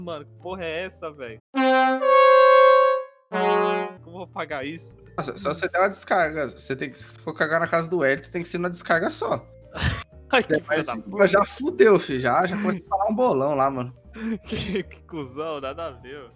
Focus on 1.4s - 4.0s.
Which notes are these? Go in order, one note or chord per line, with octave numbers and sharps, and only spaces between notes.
C4
C5 C#5
F#3 G#3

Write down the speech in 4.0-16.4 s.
Como eu vou pagar isso? Nossa, só você der uma descarga. Você tem que, se for cagar na casa do Wellington, tem que ser uma descarga só. Ai, Mas, da pô, já fudeu, filho. Já, já começou a falar um bolão lá, mano. que, que cuzão, nada a ver.